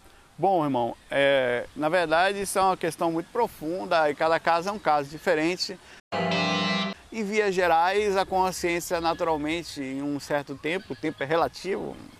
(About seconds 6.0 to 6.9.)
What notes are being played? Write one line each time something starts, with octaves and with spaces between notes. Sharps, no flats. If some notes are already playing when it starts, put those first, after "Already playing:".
G2 A#2 E3 F3 E5
G4 C5